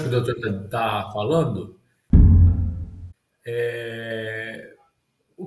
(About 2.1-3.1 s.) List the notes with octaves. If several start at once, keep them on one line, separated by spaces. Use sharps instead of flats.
F2